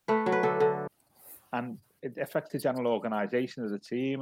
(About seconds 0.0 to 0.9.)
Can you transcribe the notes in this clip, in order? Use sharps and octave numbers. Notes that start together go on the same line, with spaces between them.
A3 B4
F#3
B4
D3 A4
D3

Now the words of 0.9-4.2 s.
and it affects the general organisation as a team.